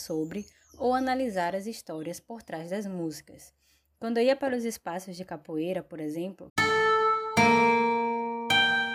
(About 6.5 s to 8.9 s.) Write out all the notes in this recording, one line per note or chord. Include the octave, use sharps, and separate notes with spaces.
A4
A#3
G5